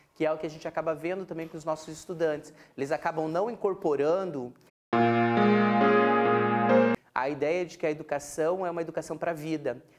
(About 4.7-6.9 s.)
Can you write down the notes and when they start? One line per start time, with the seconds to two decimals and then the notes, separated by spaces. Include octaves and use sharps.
4.93 A#2 F4
5.37 G#3
5.81 C#4 G#4
6.25 A#2
6.69 A#3 C5